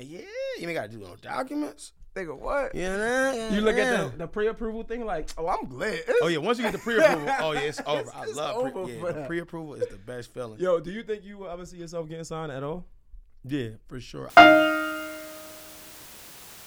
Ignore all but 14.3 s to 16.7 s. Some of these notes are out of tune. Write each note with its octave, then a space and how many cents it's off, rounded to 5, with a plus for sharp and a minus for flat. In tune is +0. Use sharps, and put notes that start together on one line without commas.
D#4 +0 F5 +5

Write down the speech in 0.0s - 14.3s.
mean? Yeah, you ain't gotta do no documents. Nigga, what? You know? You look at the, the pre-approval thing, like, oh, I'm lit. Oh yeah, once you get the pre-approval, oh yeah, it's over. I it's love over pre- for yeah, that. the pre-approval is the best feeling. Yo, do you think you will ever see yourself getting signed at all? Yeah, for sure.